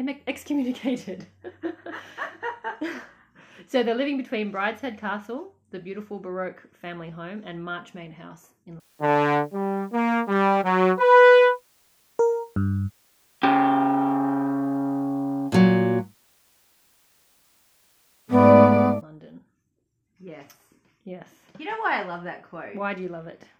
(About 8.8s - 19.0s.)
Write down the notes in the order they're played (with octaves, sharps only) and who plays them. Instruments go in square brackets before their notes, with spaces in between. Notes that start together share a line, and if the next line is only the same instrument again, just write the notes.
[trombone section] D3
G3
A#3
G3
F#3
B4
[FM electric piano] A#4
G2
[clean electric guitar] C#3 G4
[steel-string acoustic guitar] A#2 F#3
[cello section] G#2 A3 D5 [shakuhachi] B3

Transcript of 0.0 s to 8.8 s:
excommunicated. so they're living between Brideshead Castle, the beautiful Baroque family home, and Marchmain House in